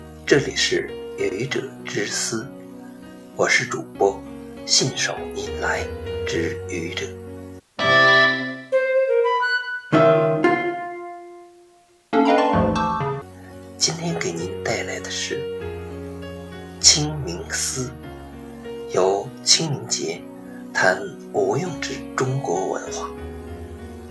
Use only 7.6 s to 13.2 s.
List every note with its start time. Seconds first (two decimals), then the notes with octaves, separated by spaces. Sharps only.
7.80 C3 E4 D5
8.72 C5
8.95 C5
9.08 A#4
9.24 B5
9.41 F#6
9.92 C#2 D#3 F4 E5
10.44 F4
12.13 A#3 C#4 D4 A4
12.25 B4 D#5 F5 G5 A#5 B5
12.38 D5 A5 C6 C#6
12.53 A1 D#2 G#2 F3 A3
12.75 A5 C#6 D6 E6 G6
13.00 C#3